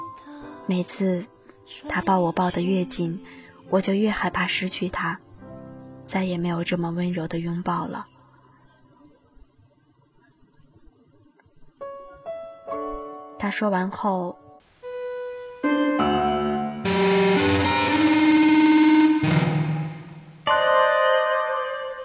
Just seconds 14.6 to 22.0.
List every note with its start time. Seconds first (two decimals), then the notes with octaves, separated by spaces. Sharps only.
14.83 B4
15.64 D4 C5
15.99 D2 F#5 E6
16.85 F#3 G4
17.37 D4 B4
17.64 C5 A#5
17.88 D4 D#4
19.23 D#3 F3
20.47 C5 D5 D#5 A5 C6 F#6